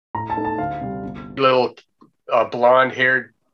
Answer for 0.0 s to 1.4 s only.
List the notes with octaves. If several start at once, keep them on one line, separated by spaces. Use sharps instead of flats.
A2 A#5
A5
A3 D#4
A5
D2 F5
C3 G3
G1